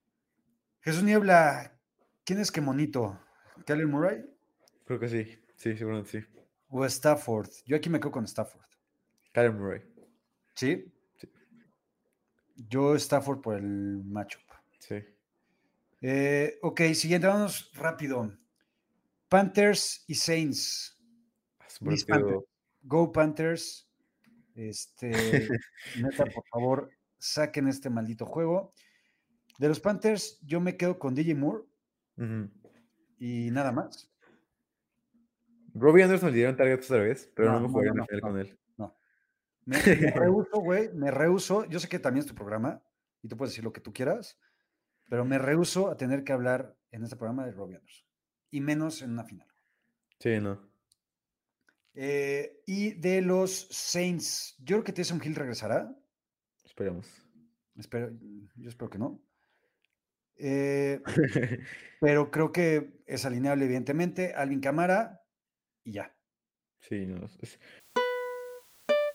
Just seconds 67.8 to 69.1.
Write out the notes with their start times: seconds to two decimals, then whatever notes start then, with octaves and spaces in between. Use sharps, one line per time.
67.96 B4
68.89 D5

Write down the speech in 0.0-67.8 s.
Jesús Niebla, ¿quién es que monito? ¿Kyler Murray? Creo que sí, sí, seguramente sí. O Stafford. Yo aquí me quedo con Stafford. Kyler Murray. ¿Sí? Sí. Yo Stafford por el matchup. Sí. Eh, ok, siguiente, vamos rápido. Panthers y Saints. Go Panthers. Este, neta, por favor, saquen este maldito juego. De los Panthers, yo me quedo con DJ Moore. Y nada más. Robbie Anderson le dieron target otra vez, pero no, me jugué no, con él. No. Me, me rehuso, güey, me rehuso. Yo sé que también es tu programa y tú puedes decir lo que tú quieras pero me rehuso a tener que hablar en este programa de Robbie Anderson, y menos en una final. Sí, no. Eh, y de los Saints, yo creo que Taysom Hill regresará. Esperemos. Espero, yo espero que no. Eh, pero creo que es alineable, evidentemente. Alvin Camara y ya. Sí, no es,